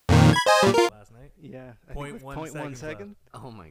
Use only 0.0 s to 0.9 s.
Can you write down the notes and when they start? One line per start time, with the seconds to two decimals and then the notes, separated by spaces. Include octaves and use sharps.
0.09 F2 A#2 D#3
0.33 B5 G#6
0.46 C5 D#5 G#5
0.63 A#2 G3
0.74 F4 A#4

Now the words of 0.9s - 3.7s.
last night? Yeah, I Point think with one point one seconds left. second. Oh my